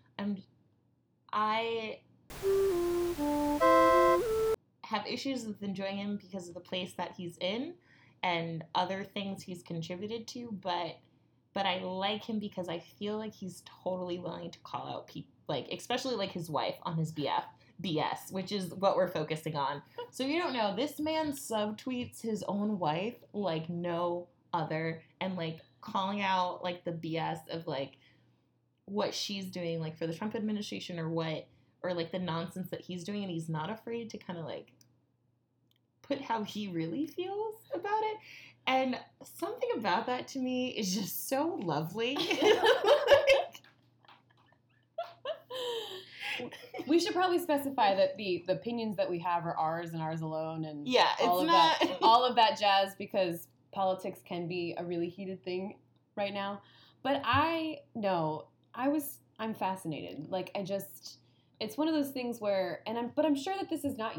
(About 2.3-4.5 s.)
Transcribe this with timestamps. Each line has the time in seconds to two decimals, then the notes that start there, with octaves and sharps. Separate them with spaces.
2.43 G4
2.71 F4
3.17 D4
3.61 E4 C5 E5
3.91 F4
4.21 B4
4.26 A4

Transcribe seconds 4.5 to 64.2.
have issues with enjoying him because of the place that he's in and other things he's contributed to, but but I like him because I feel like he's totally willing to call out people like especially like his wife on his BF BS, which is what we're focusing on. So you don't know, this man subtweets his own wife like no other and like calling out like the BS of like what she's doing like for the Trump administration or what or like the nonsense that he's doing and he's not afraid to kind of like put how he really feels about it. And something about that to me is just so lovely. we should probably specify that the, the opinions that we have are ours and ours alone and yeah, it's all of not that all of that jazz because politics can be a really heated thing right now. But I no, I was I'm fascinated. Like I just it's one of those things where and I'm but I'm sure that this is not